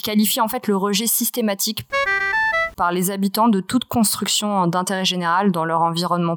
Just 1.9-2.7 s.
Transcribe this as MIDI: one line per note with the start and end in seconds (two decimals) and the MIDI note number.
1.93 2.02 73
2.06 2.17 67
2.19 2.28 67
2.33 2.51 81
2.53 2.65 76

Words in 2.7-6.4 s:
par les habitants de toute construction d'intérêt général dans leur environnement